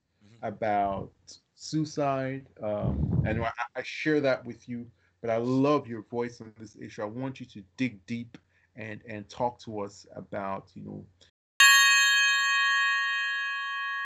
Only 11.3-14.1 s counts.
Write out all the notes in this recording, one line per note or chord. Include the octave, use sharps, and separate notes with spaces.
C#6 G#6 A#6 F7 G7